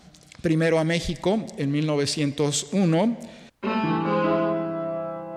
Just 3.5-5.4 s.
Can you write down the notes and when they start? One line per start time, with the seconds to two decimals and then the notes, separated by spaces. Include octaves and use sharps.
3.63 G3 A3
3.83 E3
4.04 G#3 C4
4.24 E4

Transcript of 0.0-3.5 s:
primero a México en 1901,